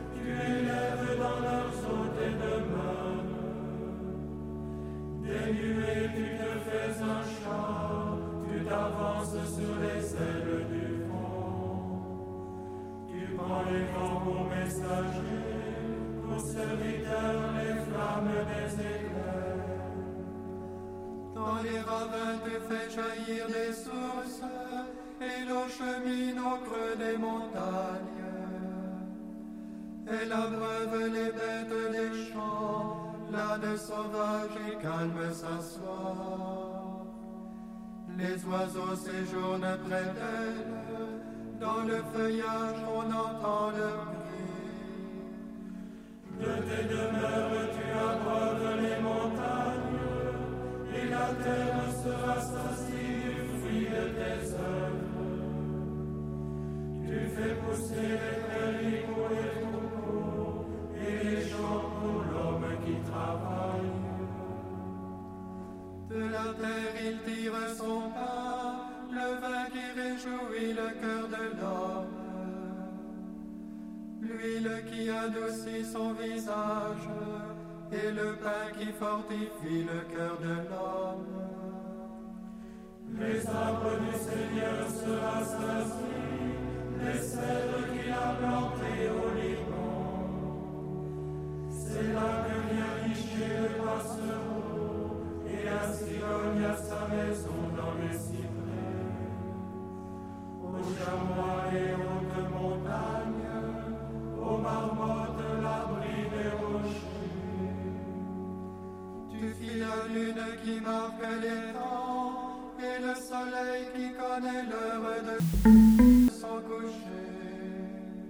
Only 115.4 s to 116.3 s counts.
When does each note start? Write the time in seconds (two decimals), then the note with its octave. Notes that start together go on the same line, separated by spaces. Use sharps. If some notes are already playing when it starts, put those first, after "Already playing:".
Already playing: E3
115.54 G1
115.65 A3
115.76 G1
115.99 G1 B3